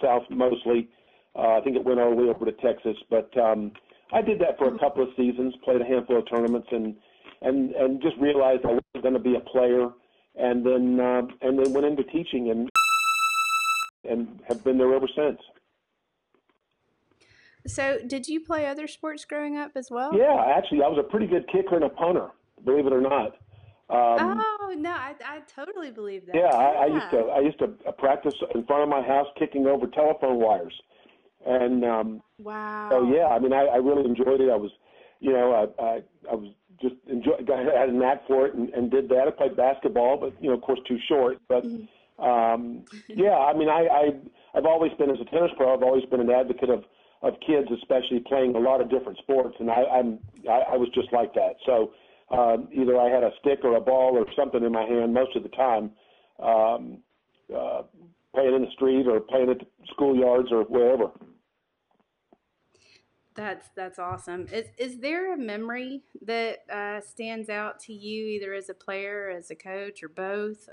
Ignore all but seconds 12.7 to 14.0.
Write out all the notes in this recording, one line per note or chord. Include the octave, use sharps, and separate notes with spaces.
E6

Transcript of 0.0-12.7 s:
South mostly. Uh, I think it went all the way over to Texas, but um, I did that for a couple of seasons, played a handful of tournaments, and and and just realized I wasn't going to be a player, and then uh, and then went into teaching and